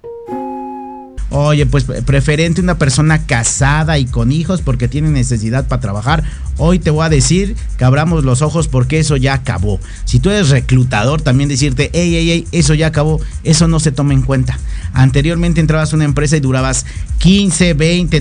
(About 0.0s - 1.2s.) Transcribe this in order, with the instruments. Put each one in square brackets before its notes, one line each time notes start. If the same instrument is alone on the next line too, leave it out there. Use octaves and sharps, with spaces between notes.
[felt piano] A#4
[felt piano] C4 F#4 [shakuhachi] G#5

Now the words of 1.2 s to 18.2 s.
oye, pues preferente una persona casada y con hijos porque tiene necesidad para trabajar, hoy te voy a decir que abramos los ojos porque eso ya acabó. Si tú eres reclutador, también decirte, hey, hey, hey, eso ya acabó, eso no se toma en cuenta. Anteriormente entrabas a una empresa y durabas 15, 20,